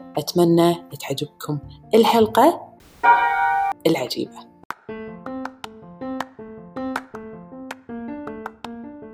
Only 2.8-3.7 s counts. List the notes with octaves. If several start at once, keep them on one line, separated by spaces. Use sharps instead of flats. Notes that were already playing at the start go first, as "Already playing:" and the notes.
A#4 F#5 G5 D6